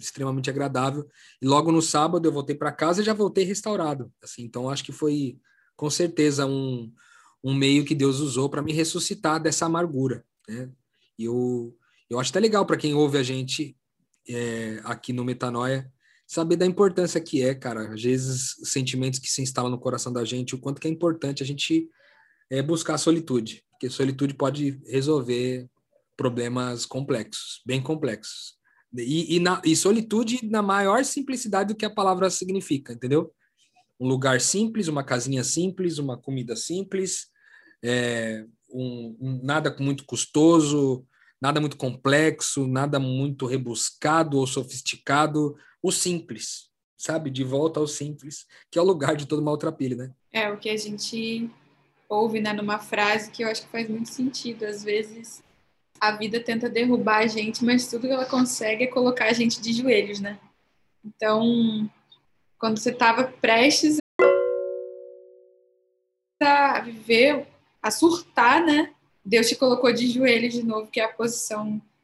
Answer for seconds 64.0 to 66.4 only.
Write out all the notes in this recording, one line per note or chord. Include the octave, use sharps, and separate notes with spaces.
F#4 B4 C#5